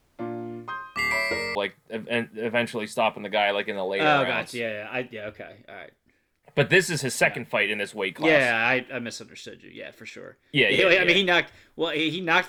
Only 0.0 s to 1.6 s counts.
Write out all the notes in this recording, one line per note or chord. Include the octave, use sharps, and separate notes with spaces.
A#2 D4 F4
C6 D#6 G6
D1 D6 B6 C7 F7
C#5 E5 B5 B6 D7
F#1 A#4 D5